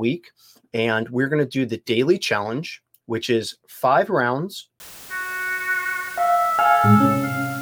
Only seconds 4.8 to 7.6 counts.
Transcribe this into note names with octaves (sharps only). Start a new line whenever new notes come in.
F#4
E5 F5
A4 F5 G#5 F6
A2 G#3
C3 C#4
F5